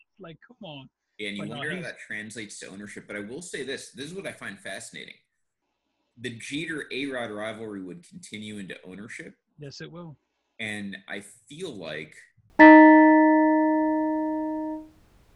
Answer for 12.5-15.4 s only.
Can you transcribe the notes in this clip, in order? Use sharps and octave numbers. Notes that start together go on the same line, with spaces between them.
D#4 D#5 A#5 A6 B6